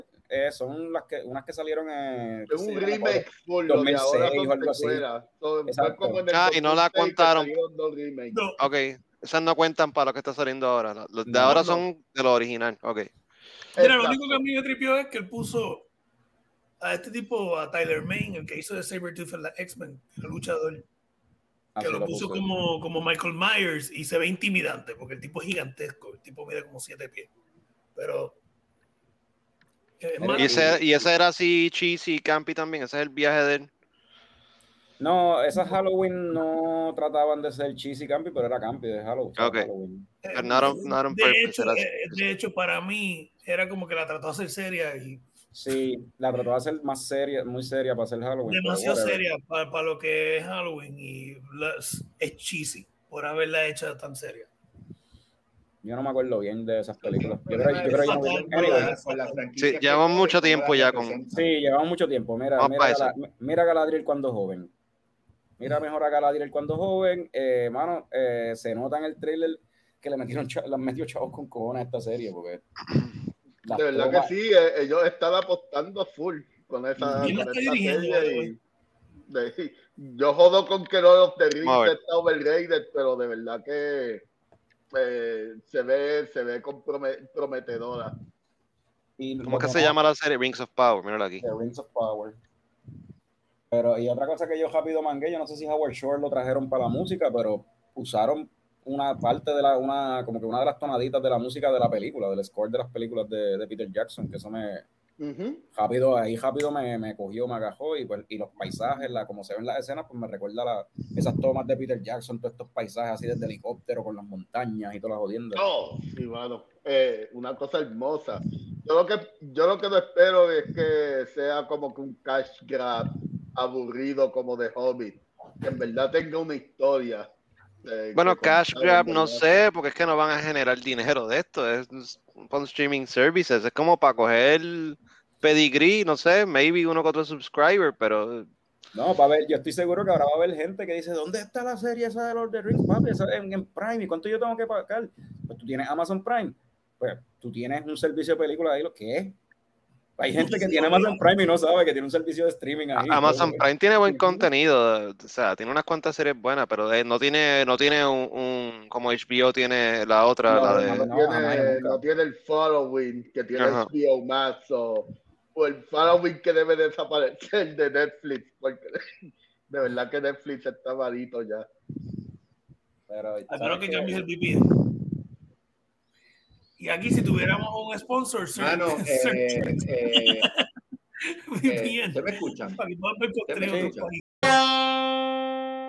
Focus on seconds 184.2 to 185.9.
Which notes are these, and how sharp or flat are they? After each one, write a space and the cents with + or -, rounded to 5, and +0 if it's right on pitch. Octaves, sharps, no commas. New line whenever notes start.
C4 +10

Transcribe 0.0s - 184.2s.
esta- eh, son las que, unas que salieron en Es un remake full, lo de 2006 ahora o son algo así. secuelas. So, fue Exacto. como en el Ah, y no la 2006 que contaron. No, Ok, esas no cuentan para lo que está saliendo ahora. Los de No, ahora no. son de lo original. Ok. Mira, lo único que a mí me tripió es que él puso a este tipo, a Tyler Main, el que hizo de Sabretooth en la X-Men, el luchador, que Así lo puso como, como Michael Myers y se ve intimidante porque el tipo es gigantesco, el tipo mide como siete pies. Pero. eh, Y ese, y ese era así cheesy, campy también. Ese es el viaje de él. No, esas Halloween no trataban de ser cheesy campy, pero era campy de Halloween. o sea, Ok. Halloween. eh, not on- not on de, purpose, hecho, era- eh, de hecho, para mí era como que la trató de hacer seria y Sí, la trató de hacer más seria, muy seria para hacer Halloween. demasiado seria para, para lo que es Halloween y las- es cheesy por haberla hecho tan seria. Yo no me acuerdo bien de esas películas. Yo creo, yo creo que Sí, llevamos mucho tiempo ya con-. Sí, llevamos mucho tiempo. Mira, mira, Galadriel cuando joven. Mira mejor a Galadriel cuando joven. Eh, mano, eh, se nota en el trailer que le metieron le han metido chavos con cojones a esta serie. Porque De verdad tomas- que sí, eh, ellos están apostando full con esa, ¿Quién la con esta serie. y- de- yo jodo con que Vamos a ver. está overrated, pero de verdad que eh, se ve, se ve comprome- prometedora. y ¿Cómo que se llama la serie? Rings of Power. Míralo aquí. The Rings of Power. Pero, y otra cosa que yo rápido mangué, yo no sé si Howard Shore lo trajeron para la música, pero usaron una parte de la, una, como que una de las tonaditas de la música de la película, del score de las películas de, de Peter Jackson, que eso me, Ujú. rápido, ahí rápido me, me cogió, me agajó, y pues, y los paisajes, la, como se ven las escenas, pues me recuerda la, esas tomas de Peter Jackson, todos estos paisajes así desde helicóptero, con las montañas y todas las jodiendas. Oh, sí, mano. Eh, una cosa hermosa. Yo lo que yo lo que no espero es que sea como que un cash grab aburrido como de Hobbit, que en verdad tenga una historia. eh, Bueno, Cash Grab no sé, porque es que no van a generar dinero de esto. Es con streaming services. Es como para coger pedigree, no sé, maybe uno con otro subscriber, pero No, va a ver, yo estoy seguro que ahora va a haber gente que dice, ¿dónde está la serie esa de Lord of the Rings, papi? Esa en, en Prime, ¿y cuánto yo tengo que pagar? Pues tú tienes Amazon Prime, pues tú tienes un servicio de película ahí, ¿lo que es? Hay gente que tiene Amazon Prime y no sabe que tiene un servicio de streaming ahí. Amazon Prime tiene buen contenido, o sea, tiene unas cuantas series buenas, pero eh, no tiene, no tiene un, un- como HBO tiene la otra, No, la de, no, tiene, no el following que tiene Ajá. HBO Max o, o el following que debe desaparecer de Netflix, porque de verdad que Netflix está malito ya. Pero, A menos ¿sabes que cambies el VPN. Y aquí, si tuviéramos un sponsor, Mano, search- eh, eh, eh, VPN, ¿se me escuchan? que puedas ver contenido